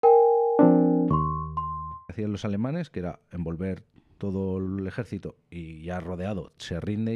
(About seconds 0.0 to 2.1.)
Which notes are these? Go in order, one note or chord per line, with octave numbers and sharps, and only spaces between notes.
A#4 G5 G#5
F3 C4 D4
D#2 C6 C#6
C6